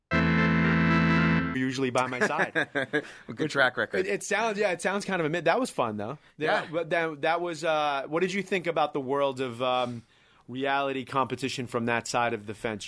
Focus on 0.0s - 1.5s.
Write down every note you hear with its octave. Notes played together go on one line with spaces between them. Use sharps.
E2 E3 A3 C4 C5 E5
A4 C5
G4 A#4
E4
E4
F4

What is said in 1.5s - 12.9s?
usually by my side. a good track record. It, it sounds yeah, it sounds kind of a mid that was fun though. Yeah. but that that was. Uh, what did you think about the world of um, reality competition from that side of the fence?